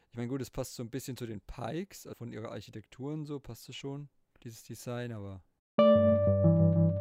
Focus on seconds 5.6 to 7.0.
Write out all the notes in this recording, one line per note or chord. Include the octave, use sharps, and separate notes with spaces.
A3 D5
G2
G2
G2
E3
G2
E3